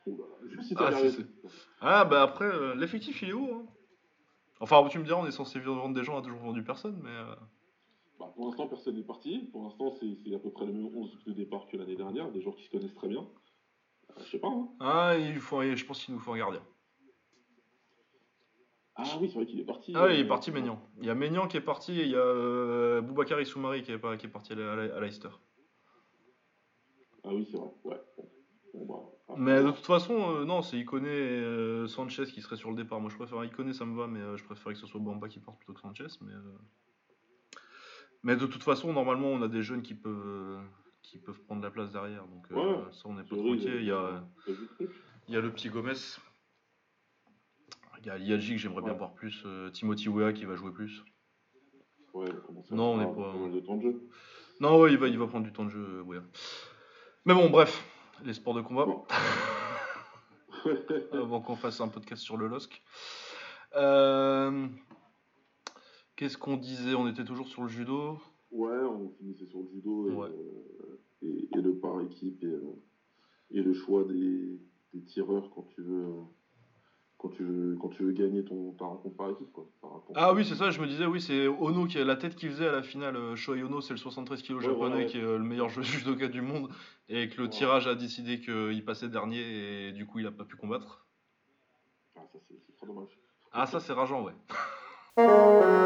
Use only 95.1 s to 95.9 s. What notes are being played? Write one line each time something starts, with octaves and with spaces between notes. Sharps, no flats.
A#3
G#3
F#3